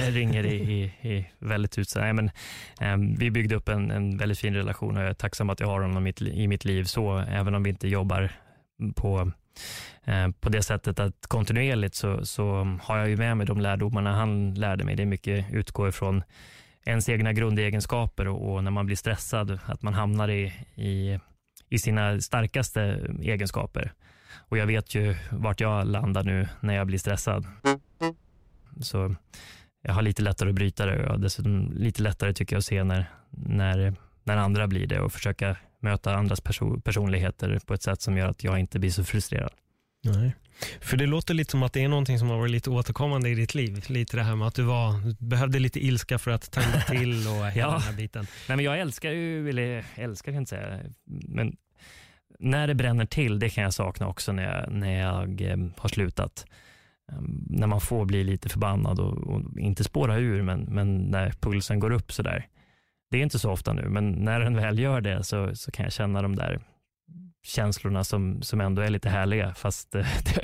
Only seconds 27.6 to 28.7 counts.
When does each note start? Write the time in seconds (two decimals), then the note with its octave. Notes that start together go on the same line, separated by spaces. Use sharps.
27.65 C#3
28.02 E3